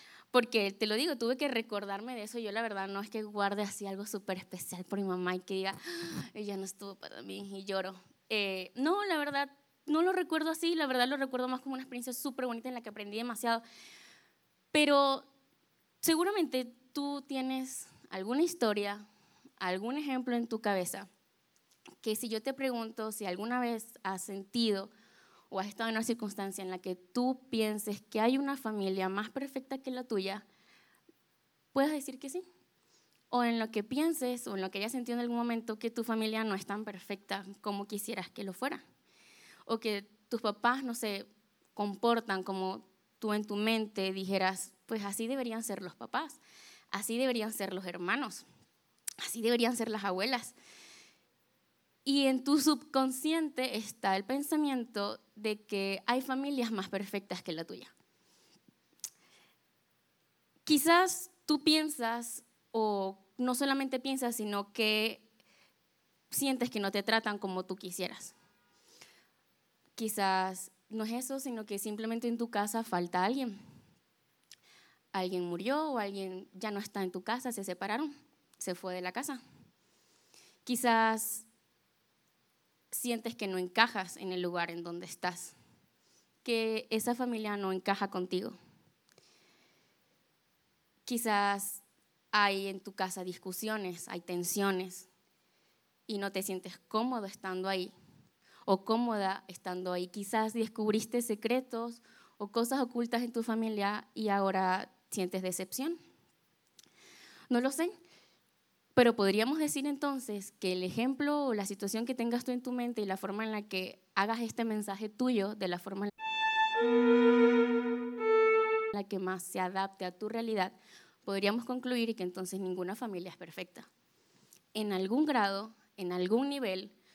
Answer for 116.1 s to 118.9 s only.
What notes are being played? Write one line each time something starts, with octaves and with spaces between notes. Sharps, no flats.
A5
B3 A#4
A4